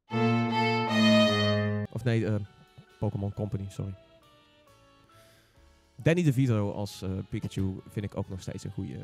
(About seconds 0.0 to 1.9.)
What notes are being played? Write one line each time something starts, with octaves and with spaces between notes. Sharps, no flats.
A#2 A4
A#2 A4
A2 D#5
G#2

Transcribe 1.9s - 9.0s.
Of nee, eh, Pokémon Company, sorry. Danny DeVito als eh, Pikachu vind ik ook nog steeds een goede.